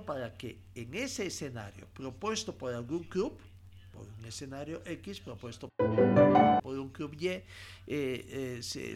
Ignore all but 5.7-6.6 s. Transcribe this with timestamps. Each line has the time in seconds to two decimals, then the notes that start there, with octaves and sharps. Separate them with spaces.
5.79 A2 B4
5.98 G3 B3 B4
6.16 D3 D5
6.35 A3 D4 F#5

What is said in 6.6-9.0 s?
por un club Y, eh, eh, se,